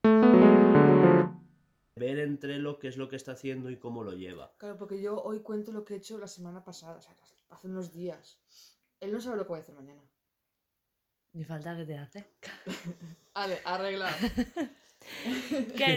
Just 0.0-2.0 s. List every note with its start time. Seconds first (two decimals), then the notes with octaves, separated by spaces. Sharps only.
0.04 A3
0.23 B3
0.34 F#3
0.42 G#3
0.75 D3
0.89 F#3
1.03 F3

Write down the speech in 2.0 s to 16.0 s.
ver entre lo que es lo que está haciendo y cómo lo lleva. Claro, porque yo hoy cuento lo que he hecho la semana pasada, o sea, hace unos días. Él no sabe lo que voy a hacer mañana. Ni falta que te hace. Vale, arreglado. Que